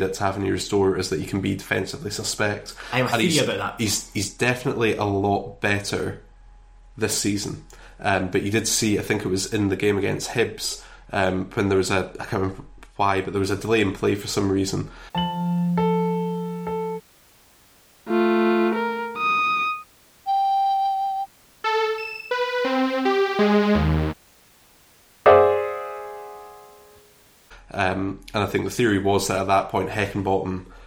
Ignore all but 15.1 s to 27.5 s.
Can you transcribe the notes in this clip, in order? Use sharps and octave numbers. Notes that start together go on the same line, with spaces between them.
F3 A5 F#7
A4
A4
A3 F4
A#4
D#6
G5
A4
E7
B4
C4
G4
G#3
D#2
G#4 C5 D5 E5 F#5